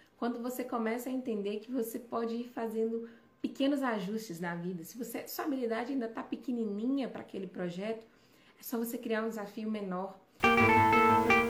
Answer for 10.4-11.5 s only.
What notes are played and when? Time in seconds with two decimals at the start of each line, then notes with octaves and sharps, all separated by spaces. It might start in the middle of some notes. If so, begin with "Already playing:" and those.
10.43 A#3 G4
10.57 A2 G4
10.69 A4
10.77 A2
10.93 A#3 A4
11.09 A2
11.25 A#3 G4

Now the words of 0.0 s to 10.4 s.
quando você começa a entender que você pode ir fazendo pequenos ajustes na vida. Se você, sua habilidade ainda está pequenininha para aquele projeto, é só você criar um desafio menor.